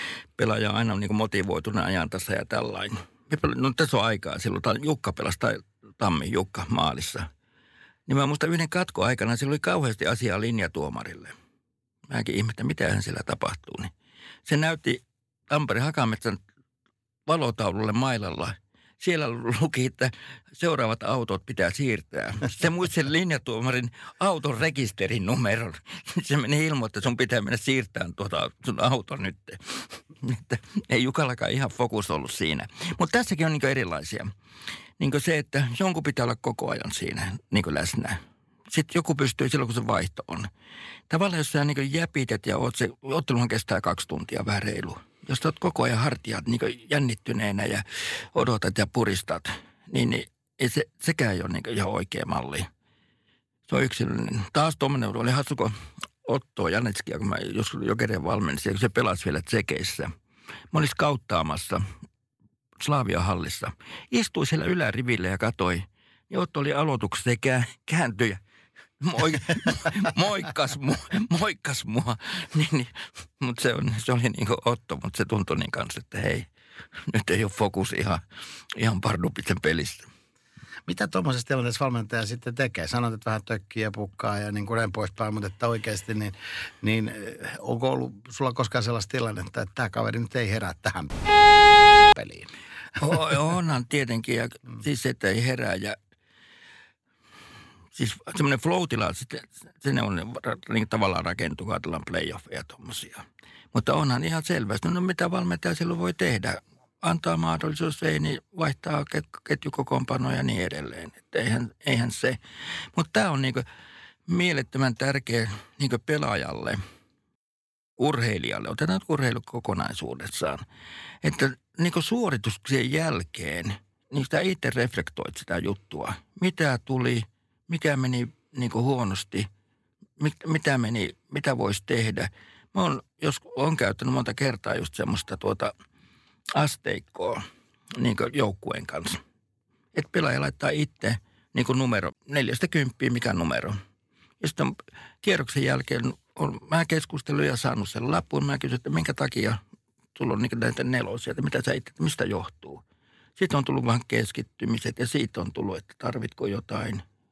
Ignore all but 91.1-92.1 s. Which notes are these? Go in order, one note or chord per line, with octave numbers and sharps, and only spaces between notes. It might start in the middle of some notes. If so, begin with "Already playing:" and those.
G#4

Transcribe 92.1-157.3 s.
peliin? onhan tietenkin ja mm. siis että ei herää ja siis semmoinen flow sitten se on niin tavallaan rakentuu, kun ajatellaan playoffeja tuommoisia. Mutta onhan ihan selvästi, no mitä valmentaja silloin voi tehdä? Antaa mahdollisuus, ei niin vaihtaa ketjukokoonpanoja ja niin edelleen. Että eihän, eihän se. Mutta tämä on niinku mielettömän tärkeä niinku pelaajalle, urheilijalle. Otetaan urheilu kokonaisuudessaan. Että niinku suorituksien jälkeen, niin sitä itse reflektoit sitä juttua. Mitä tuli– mikä meni niin kuin huonosti, mit, mitä meni, mitä voisi tehdä. Mä oon, jos on käyttänyt monta kertaa just semmoista tuota asteikkoa niin joukkueen kanssa. Että pelaaja laittaa itse niin kuin numero, neljästä kymppiä mikä numero. Ja sitten kierroksen jälkeen on mä keskustellut ja saanut sen lapun. Mä kysyn, että minkä takia sulla on niin näitä nelosia, että mitä sä itse, mistä johtuu. Sitten on tullut vähän keskittymiset ja siitä on tullut, että tarvitko jotain